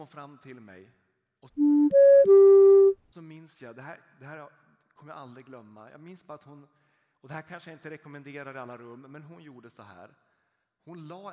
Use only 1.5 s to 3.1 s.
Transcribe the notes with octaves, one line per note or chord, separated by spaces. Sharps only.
D4
C#5
G4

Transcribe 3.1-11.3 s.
så minns jag, det här, det här kommer jag aldrig glömma. Jag minns bara att hon, och det här kanske jag inte rekommenderar i alla rum, men hon gjorde så här. Hon la